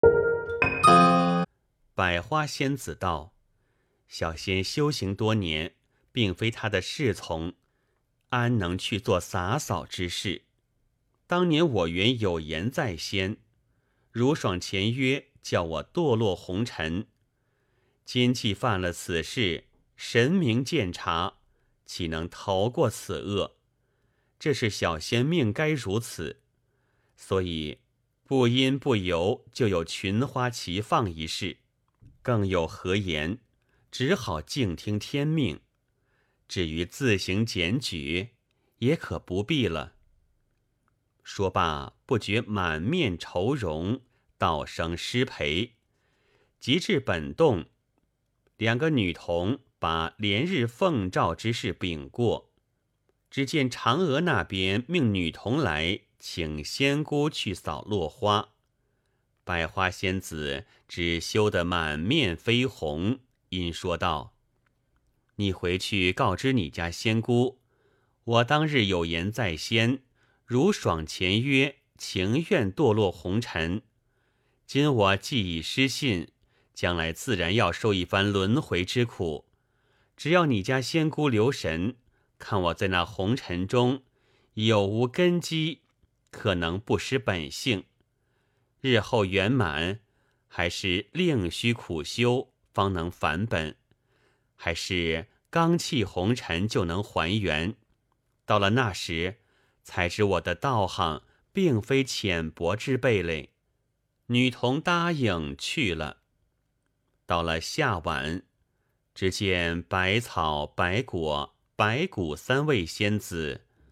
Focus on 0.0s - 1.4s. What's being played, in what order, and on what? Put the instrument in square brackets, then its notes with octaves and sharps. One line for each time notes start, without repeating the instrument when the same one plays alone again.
[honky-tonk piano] A#4
D#7
[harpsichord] F2 D#6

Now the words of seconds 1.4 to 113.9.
百花仙子道。小仙修行多年，并非他的侍从，安能去做洒扫之事？当年我原有言在先，如爽前约，叫我堕落红尘。今既犯了此事，神明鉴察，岂能逃过此恶？这是小仙命该如此，所以不因不由，就有群花齐放一事，更有何言？只好静听天命，至于自行检举，也可不必了。说罢，不觉满面愁容，道声失陪。及至本洞，两个女童把连日奉诏之事禀过，只见嫦娥那边命女童来请仙姑去扫落花，百花仙子只羞得满面绯红。因说道：“你回去告知你家仙姑，我当日有言在先，如爽前约，情愿堕落红尘。今我既已失信，将来自然要受一番轮回之苦。只要你家仙姑留神，看我在那红尘中有无根基，可能不失本性。日后圆满，还是另需苦修。”方能返本，还是刚气红尘就能还原？到了那时，才知我的道行并非浅薄之辈嘞。女童答应去了。到了下晚，只见百草、百果、百谷三位仙子